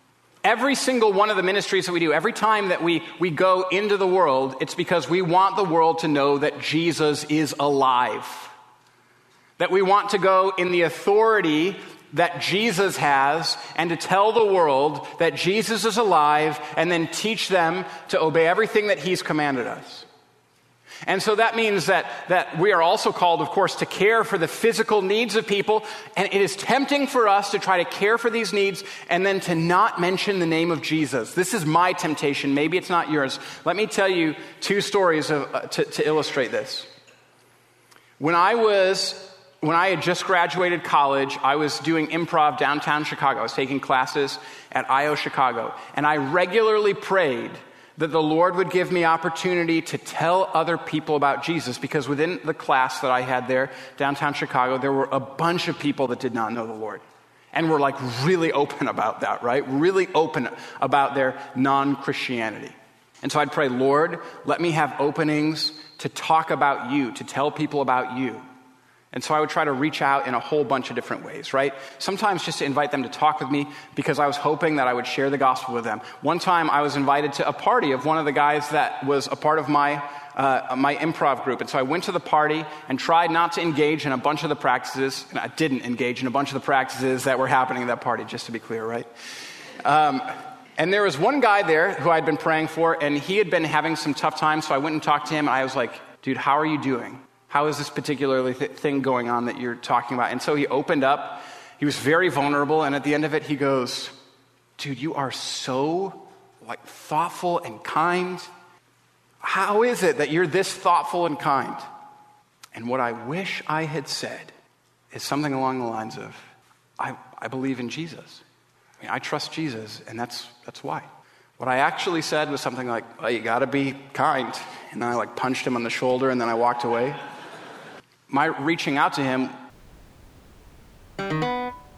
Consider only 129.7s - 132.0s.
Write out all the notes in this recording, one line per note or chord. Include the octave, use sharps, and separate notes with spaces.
G3
D#3
B3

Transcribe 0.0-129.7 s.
Every single one of the ministries that we do, every time that we, we go into the world, it's because we want the world to know that Jesus is alive. That we want to go in the authority that Jesus has and to tell the world that Jesus is alive and then teach them to obey everything that he's commanded us. And so that means that, that we are also called, of course, to care for the physical needs of people. And it is tempting for us to try to care for these needs and then to not mention the name of Jesus. This is my temptation. Maybe it's not yours. Let me tell you two stories of, uh, to, to illustrate this. When I was when I had just graduated college, I was doing improv downtown Chicago. I was taking classes at IO Chicago. And I regularly prayed that the Lord would give me opportunity to tell other people about Jesus because within the class that I had there, downtown Chicago, there were a bunch of people that did not know the Lord. And were like really open about that, right? Really open about their non Christianity. And so I'd pray, Lord, let me have openings to talk about you, to tell people about you. And so I would try to reach out in a whole bunch of different ways, right? Sometimes just to invite them to talk with me because I was hoping that I would share the gospel with them. One time I was invited to a party of one of the guys that was a part of my, uh, my improv group. And so I went to the party and tried not to engage in a bunch of the practices. And I didn't engage in a bunch of the practices that were happening at that party, just to be clear, right? Um, and there was one guy there who I'd been praying for, and he had been having some tough times. So I went and talked to him, and I was like, dude, how are you doing? How is this particular th- thing going on that you're talking about? And so he opened up. He was very vulnerable. And at the end of it, he goes, Dude, you are so like thoughtful and kind. How is it that you're this thoughtful and kind? And what I wish I had said is something along the lines of, I, I believe in Jesus. I mean, I trust Jesus, and that's, that's why. What I actually said was something like, well, you gotta be kind. And then I like punched him on the shoulder, and then I walked away my reaching out to him